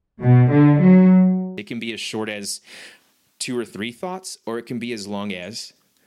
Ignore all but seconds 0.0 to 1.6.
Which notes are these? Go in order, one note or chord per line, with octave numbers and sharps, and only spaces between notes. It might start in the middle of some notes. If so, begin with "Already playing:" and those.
B2
D3
F#3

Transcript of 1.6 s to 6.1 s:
It can be as short as two or three thoughts or it can be as long as